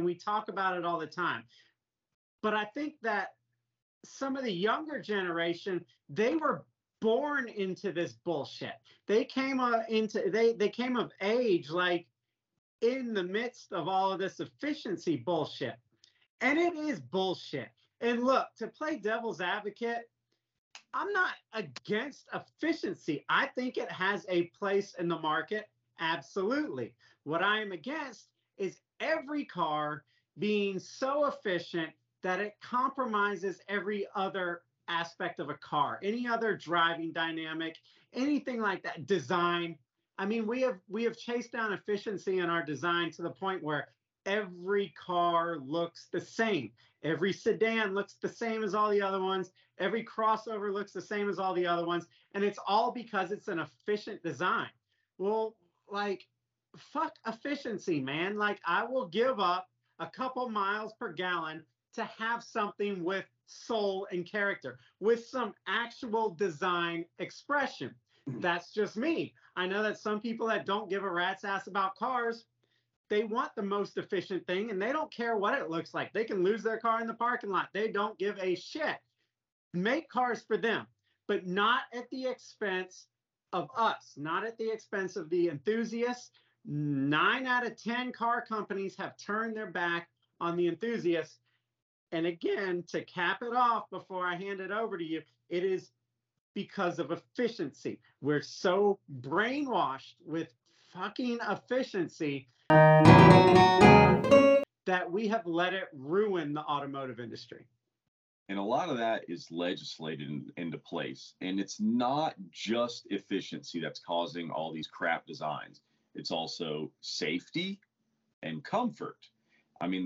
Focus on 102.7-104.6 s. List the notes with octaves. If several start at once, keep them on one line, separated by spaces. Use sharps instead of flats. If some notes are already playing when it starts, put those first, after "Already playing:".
Already playing: D#3 D#4
E2 C#3 E3 F#3 E4
G4
F#3 F#4
F4
F#3 F#4
E2 C#3 F#3 G#3 G#4
C5
C#4 C#5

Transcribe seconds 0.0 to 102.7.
we talk about it all the time. But i think that some of the younger generation they were born into this bullshit. They came into they they came of age like in the midst of all of this efficiency bullshit. And it is bullshit and look to play devil's advocate i'm not against efficiency. I think it has a place in the market. Absolutely. What i am against is every car being so efficient that it compromises every other aspect of a car, any other driving dynamic, anything like that, design. I mean, we have we have chased down efficiency in our design to the point where every car looks the same. Every sedan looks the same as all the other ones. Every crossover looks the same as all the other ones, and it's all because it's an efficient design. Well, like fuck efficiency, man. Like I will give up a couple miles per gallon to have something with soul and character, with some actual design expression. Mm-hmm. That's just me. I know that some people that don't give a rat's ass about cars, they want the most efficient thing and they don't care what it looks like. They can lose their car in the parking lot. They don't give a shit. Make cars for them, but not at the expense of us, not at the expense of the enthusiasts. Nine out of 10 car companies have turned their back on the enthusiasts and again, to cap it off before I hand it over to you, it is because of efficiency. We're so brainwashed with fucking efficiency